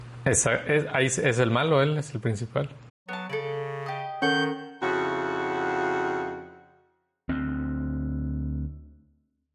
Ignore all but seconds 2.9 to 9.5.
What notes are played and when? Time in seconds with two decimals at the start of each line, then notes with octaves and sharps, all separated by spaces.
3.09 F#3 B3 A5
3.30 C#3 A4 D5
3.86 G4 D#5
4.22 D#3 C#4 A4 A#4 F#5 C#6 G6
4.82 F2 C#3 E4 F#4
7.29 D2 C4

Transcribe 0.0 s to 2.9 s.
Esa- es, ahí es- es el malo, él es el principal.